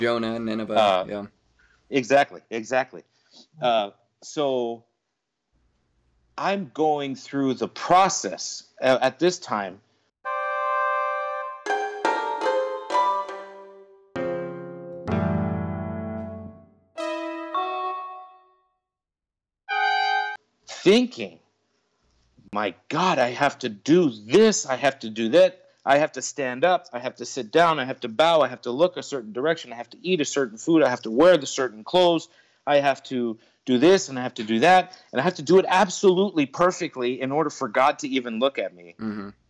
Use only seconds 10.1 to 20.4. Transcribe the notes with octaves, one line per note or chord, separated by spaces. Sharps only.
C5 D5 G5
G#4 G5
D4 G4 A4 A#4
G#4 A4 C5
G3 D5 B5
G3
C#3 F3 C4 C5
F#2 A2 E3 G3
E4 D#5 E5
F#4 C#6
G#4 F#5 G5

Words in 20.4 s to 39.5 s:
thinking, my God, I have to do this, I have to do that, I have to stand up, I have to sit down, I have to bow, I have to look a certain direction, I have to eat a certain food, I have to wear the certain clothes, I have to do this and I have to do that, and I have to do it absolutely perfectly in order for God to even look at me hmm